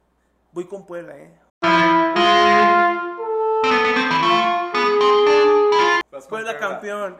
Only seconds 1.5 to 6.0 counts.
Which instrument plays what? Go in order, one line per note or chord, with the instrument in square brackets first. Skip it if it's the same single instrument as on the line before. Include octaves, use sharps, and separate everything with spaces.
[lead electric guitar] F3 [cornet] E4
[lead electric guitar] G#3 [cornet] F4
[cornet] A4
[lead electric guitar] C4
B3
B3
C4
E3
[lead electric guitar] A3 [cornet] F4
[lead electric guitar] B3 [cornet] G#4
[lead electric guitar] C4
D4
E4
F4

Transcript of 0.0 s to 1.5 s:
Voy con Puebla, ¿eh?